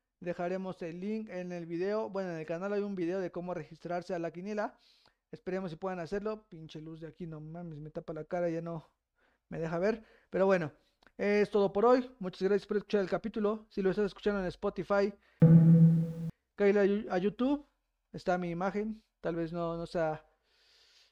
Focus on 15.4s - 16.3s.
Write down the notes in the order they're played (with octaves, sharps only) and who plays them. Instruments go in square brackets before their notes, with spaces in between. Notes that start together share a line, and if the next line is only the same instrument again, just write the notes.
[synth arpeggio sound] E3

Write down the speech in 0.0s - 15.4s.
Dejaremos el link en el video. Bueno, en el canal hay un video de cómo registrarse a la quiniela. Esperemos si puedan hacerlo. Pinche luz de aquí, no mames, me tapa la cara, ya no me deja ver. Pero bueno, es todo por hoy. Muchas gracias por escuchar el capítulo. Si lo estás escuchando en Spotify,